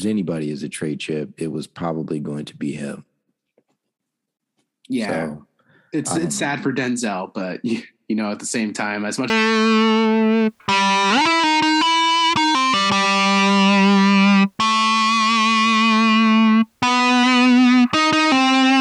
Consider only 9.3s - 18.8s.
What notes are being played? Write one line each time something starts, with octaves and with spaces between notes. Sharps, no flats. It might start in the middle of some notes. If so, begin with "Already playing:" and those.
Already playing: A3
G3
D#4
E4
D#4
D#4
E4
D#4
C4
G3
G3
A3
B3
D#4
D#4
C4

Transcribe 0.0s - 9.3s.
anybody as a trade chip, it was probably going to be him. Yeah, so, it's it's sad for Denzel, but you, you know, at the same time, as much